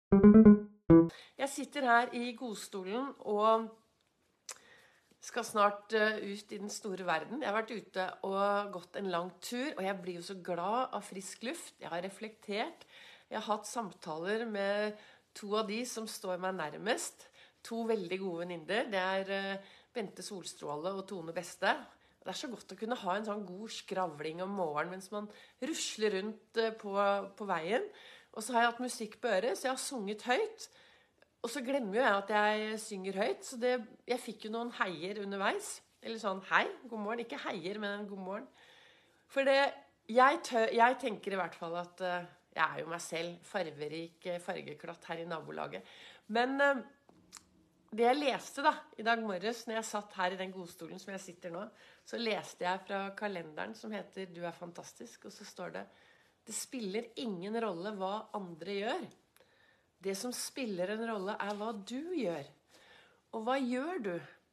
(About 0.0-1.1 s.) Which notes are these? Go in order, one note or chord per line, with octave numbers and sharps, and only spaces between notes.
G3
G#3
A3
G#3
E3